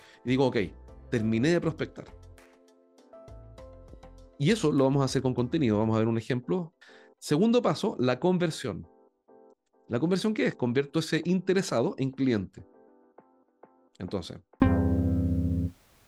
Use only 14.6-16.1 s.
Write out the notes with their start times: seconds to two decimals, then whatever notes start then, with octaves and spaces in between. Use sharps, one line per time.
14.62 E2 G2 C4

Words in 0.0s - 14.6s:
Y digo, ok, terminé de prospectar. Y eso lo vamos a hacer con contenido. Vamos a ver un ejemplo. Segundo paso, la conversión. ¿La conversión qué es? Convierto ese interesado en cliente. Entonces,